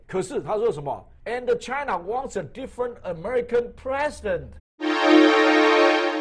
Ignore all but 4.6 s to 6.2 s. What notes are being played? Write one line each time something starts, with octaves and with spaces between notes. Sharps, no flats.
D#4 F4 A4 C#5 D#5 G5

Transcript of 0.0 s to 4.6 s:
可是他说什么？And China wants a different American president。